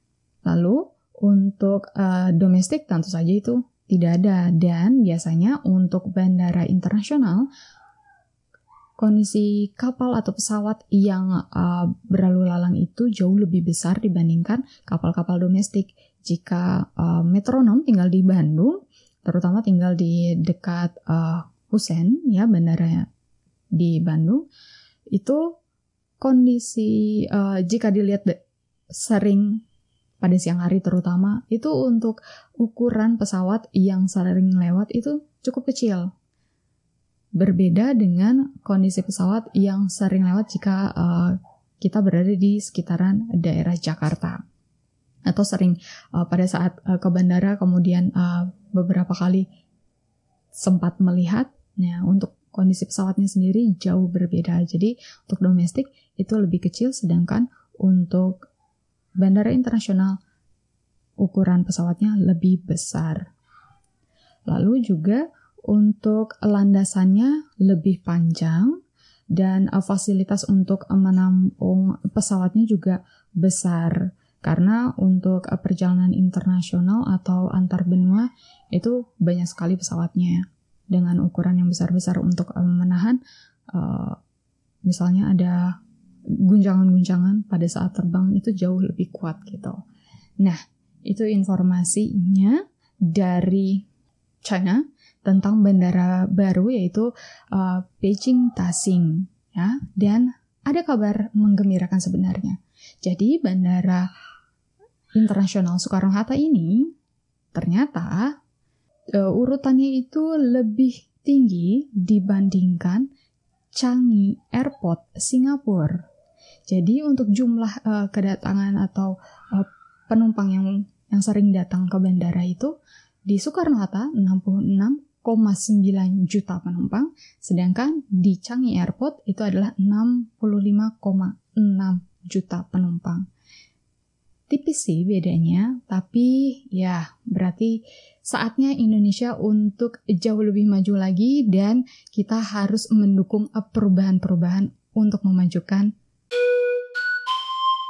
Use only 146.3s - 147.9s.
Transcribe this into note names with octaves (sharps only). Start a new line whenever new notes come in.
B4
F#6
C6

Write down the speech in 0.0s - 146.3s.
Lalu, untuk uh, domestik tentu saja itu tidak ada. Dan biasanya untuk bandara internasional kondisi kapal atau pesawat yang uh, berlalu lalang itu jauh lebih besar dibandingkan kapal-kapal domestik. Jika uh, metronom tinggal di Bandung, terutama tinggal di dekat uh, Husen, ya bandara di Bandung, itu kondisi uh, jika dilihat sering pada siang hari terutama itu untuk ukuran pesawat yang sering lewat itu cukup kecil. Berbeda dengan kondisi pesawat yang sering lewat jika uh, kita berada di sekitaran daerah Jakarta atau sering uh, pada saat uh, ke bandara kemudian uh, beberapa kali sempat melihat nah untuk kondisi pesawatnya sendiri jauh berbeda jadi untuk domestik itu lebih kecil sedangkan untuk bandara internasional ukuran pesawatnya lebih besar. Lalu juga untuk landasannya lebih panjang dan uh, fasilitas untuk menampung pesawatnya juga besar. Karena untuk uh, perjalanan internasional atau antar benua itu banyak sekali pesawatnya dengan ukuran yang besar-besar untuk uh, menahan misalnya ada guncangan-guncangan pada saat terbang itu jauh lebih kuat gitu. Nah, itu informasinya dari China tentang bandara baru yaitu uh, Beijing Tasing ya dan ada kabar menggembirakan sebenarnya. Jadi bandara internasional Soekarno Hatta ini ternyata uh, urutannya itu lebih tinggi dibandingkan Changi Airport Singapura. Jadi untuk jumlah uh, kedatangan atau uh, penumpang yang yang sering datang ke bandara itu di Soekarno Hatta 66,9 juta penumpang, sedangkan di Changi Airport itu adalah 65,6 juta penumpang. Tipis sih bedanya, tapi ya berarti saatnya Indonesia untuk jauh lebih maju lagi dan kita harus mendukung perubahan-perubahan untuk memajukan